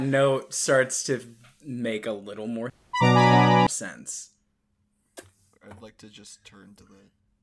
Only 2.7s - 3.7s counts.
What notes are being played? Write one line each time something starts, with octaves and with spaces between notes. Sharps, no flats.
B5
B2 F#3 B3 D4 A#5 D6
G#5 B5
B2 F#3 B3 D4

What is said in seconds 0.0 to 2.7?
note starts to make a little more